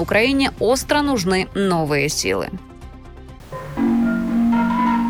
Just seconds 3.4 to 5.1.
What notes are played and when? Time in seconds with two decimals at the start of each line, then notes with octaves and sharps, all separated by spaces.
3.52 D3
3.77 A#3 C#4 E4
4.03 F#3
4.28 A#3 D4
4.52 F#3 A#5
4.70 B5
4.79 A#3 D4
4.87 A#5